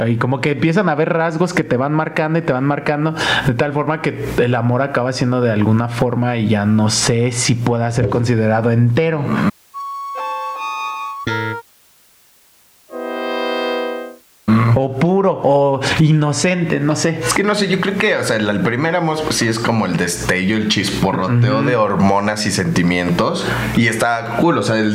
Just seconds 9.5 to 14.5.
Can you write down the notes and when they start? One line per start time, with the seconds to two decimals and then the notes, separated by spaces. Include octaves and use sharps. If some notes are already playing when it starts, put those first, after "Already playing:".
9.74 C#6
10.15 C5 A5
10.57 A5 D#6
11.27 A2 A#4 F6
12.91 B3 E4 G4 B4 C5 D#5